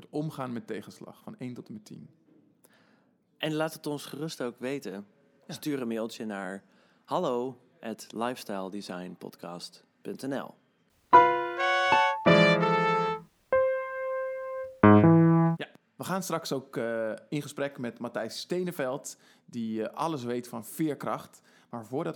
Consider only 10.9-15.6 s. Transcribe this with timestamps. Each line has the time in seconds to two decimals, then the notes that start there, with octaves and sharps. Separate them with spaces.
11.13 F4 B4 F5 B5
11.58 C#5 F#5
11.92 A5
12.26 E3 F3 G#3 D5
12.60 A4
13.52 C5
14.83 G#2
15.03 E3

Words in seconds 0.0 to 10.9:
het omgaan met tegenslag van 1 tot en met 10? En laat het ons gerust ook weten. Ja. Stuur een mailtje naar hallo at lifestyledesignpodcast.nl